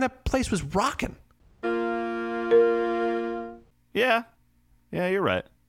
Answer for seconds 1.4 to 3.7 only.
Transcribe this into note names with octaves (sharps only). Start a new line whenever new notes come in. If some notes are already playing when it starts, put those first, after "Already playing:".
A#3 F4
A#4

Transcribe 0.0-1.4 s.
That place was rocking.